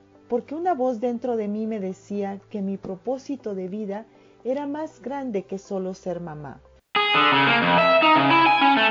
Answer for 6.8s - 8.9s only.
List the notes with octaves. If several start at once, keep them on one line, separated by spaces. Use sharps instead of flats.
G#4
D3
C#3
A#3
F2
E5
D#4
C#3
E4
G#5
C#4
A3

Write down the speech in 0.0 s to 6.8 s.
porque una voz dentro de mí me decía que mi propósito de vida era más grande que solo ser mamá,